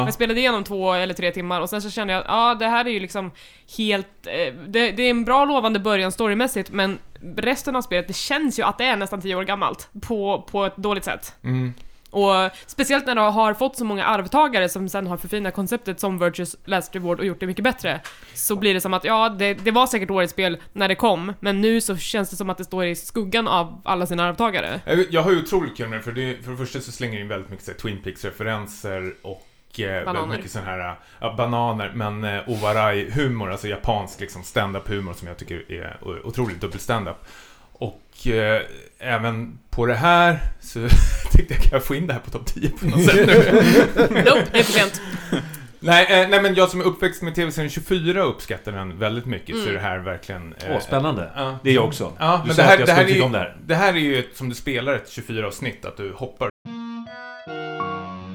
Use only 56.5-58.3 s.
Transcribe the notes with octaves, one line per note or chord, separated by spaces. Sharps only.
A#3
B3 E5
D#3 F#4 F5
F#2 C#6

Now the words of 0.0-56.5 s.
Jag spelade igenom två eller tre timmar och sen så kände jag att ja, det här är ju liksom helt... Eh, det, det är en bra lovande början storymässigt, men resten av spelet, det känns ju att det är nästan tio år gammalt. På, på ett dåligt sätt. Mm. Och speciellt när du har fått så många arvtagare som sen har förfinat konceptet som Virtues Last Reward och gjort det mycket bättre. Så blir det som att, ja, det, det var säkert årets spel när det kom, men nu så känns det som att det står i skuggan av alla sina arvtagare. Jag- Jag har ju otroligt kul med det, för det, för det första så slänger det in väldigt mycket så här, Twin Peaks-referenser och eh, Bananer. väldigt mycket sån här, ja, bananer, men eh, Owarai-humor, alltså japansk liksom stand-up-humor som jag tycker är otroligt dubbel-stand-up. Och eh, även på det här så tänkte jag, kan jag få in det här på topp 10 på något sätt nu? Nope, det är för sent. nej, eh, nej, men jag som är uppväxt med tv-serien 24 uppskattar den väldigt mycket, så Mm. är det här verkligen... eh, Åh, spännande. Ja. Det är jag också. Ja, Du men sa det att här, jag det, här skulle är tycka ju, om det här. det här är ju ett, som du spelar ett 24-avsnitt, att du hoppar.